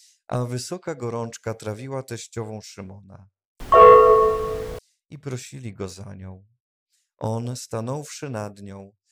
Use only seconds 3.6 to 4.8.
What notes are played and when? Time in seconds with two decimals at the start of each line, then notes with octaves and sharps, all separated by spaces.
3.72 A4 B4 E5 C#6